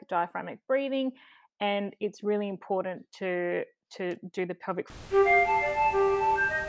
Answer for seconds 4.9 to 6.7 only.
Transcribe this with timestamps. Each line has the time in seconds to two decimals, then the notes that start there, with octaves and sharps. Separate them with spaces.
5.11 G4
5.25 F5
5.46 A5
5.61 D5
5.75 A5
5.92 G4
6.19 A5
6.37 G6
6.49 D#5